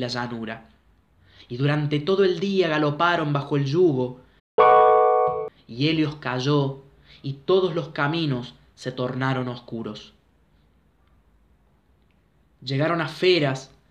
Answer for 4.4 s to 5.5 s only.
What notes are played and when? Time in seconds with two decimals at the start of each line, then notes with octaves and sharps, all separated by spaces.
4.58 A4 B4 D#5 F#5 C#6 D6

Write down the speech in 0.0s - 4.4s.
la llanura y durante todo el día galoparon bajo el yugo